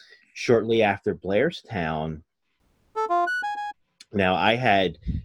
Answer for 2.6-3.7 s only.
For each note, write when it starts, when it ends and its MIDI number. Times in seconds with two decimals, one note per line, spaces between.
2.96 3.05 69
3.10 3.24 65
3.27 3.41 90
3.43 3.54 80
3.57 3.70 80